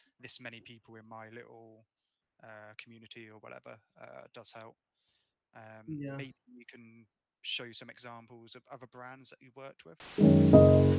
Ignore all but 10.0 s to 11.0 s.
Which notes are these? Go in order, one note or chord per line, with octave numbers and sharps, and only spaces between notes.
F#2 D#3 G#3
F#1 D#5